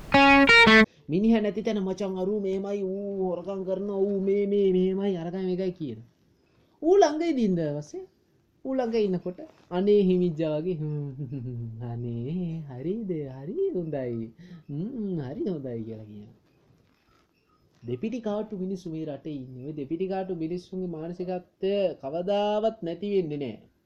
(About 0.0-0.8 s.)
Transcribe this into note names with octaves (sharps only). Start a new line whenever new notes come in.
C#4
A#4
A3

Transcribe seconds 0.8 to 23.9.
මිනිහා නැති තැන මචං අරු මේමයි ඌ හොරකම් කරනවා ඌ මේ මේ මේමයි අරකයි මේකයි කියන. ඌ ළඟ ඉදින්ද ඊපස්සේ ඌ ළඟ ඉන්නකොට අනේ හිමිජ්ජා වගේ හ්ම් හ්ම් අනේ හරිද හරි හොඳයි හ්ම් හරි හොඳයි කියලා කියනවා. දෙපිටි කාටු මිනිස්සු මේ රටේ ඉන්නේ. ඔය දෙපිටි කාටු මිනිස්සුන්ගේ මානසිකත්වය කවදාවත් නැති වෙන්නේ නැහැ.